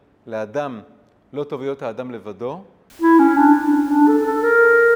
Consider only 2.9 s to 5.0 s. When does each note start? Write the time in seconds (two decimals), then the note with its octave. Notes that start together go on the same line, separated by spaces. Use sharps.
3.01 E4
3.19 C#4
3.37 D4
3.54 D4
3.73 C#4
3.90 D4
4.08 A4
4.25 A4
4.43 A#4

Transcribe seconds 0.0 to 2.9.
לאדם, לא טוב להיות האדם לבדו,